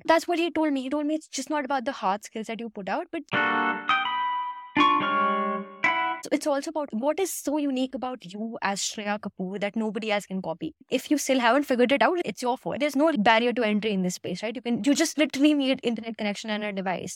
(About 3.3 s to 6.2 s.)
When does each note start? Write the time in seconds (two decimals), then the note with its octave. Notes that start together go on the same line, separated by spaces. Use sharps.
3.33 G3 A#3 D4 F#4 A4
3.89 G5 D#6
4.05 B5
4.77 D4 F4 C#6
5.00 G3 G#3 C#5 C#6 F6
5.84 E4 F#5 B5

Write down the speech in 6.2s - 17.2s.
it's also about what is so unique about you as Shreyaa Kapoor that nobody else can copy. If you still haven't figured it out, it's your fault. There's no barrier to entry in this space, right? You can, you just literally need internet connection and a device.